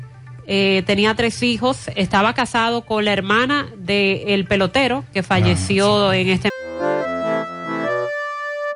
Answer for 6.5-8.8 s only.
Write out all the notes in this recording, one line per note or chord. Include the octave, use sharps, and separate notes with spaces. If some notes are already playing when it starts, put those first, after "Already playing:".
Already playing: C5
E2
D3 G3 D4 F4
F2 E5
C3 E3 A3 E4
F2
C3 E3 A3 E4
B2 D5